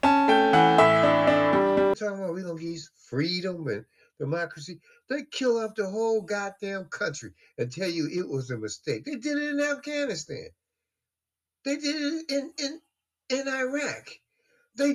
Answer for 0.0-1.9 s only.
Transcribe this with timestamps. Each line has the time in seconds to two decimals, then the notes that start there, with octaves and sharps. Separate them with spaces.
0.03 C#4 A5
0.28 A3 G5
0.53 E3 F#5
0.78 A2 E5
1.03 D4
1.27 D4
1.53 G3
1.77 G3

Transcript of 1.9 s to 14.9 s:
talking about we're gonna give freedom and democracy. They kill off the whole goddamn country and tell you it was a mistake. They did it in Afghanistan. They did it in in, in Iraq. They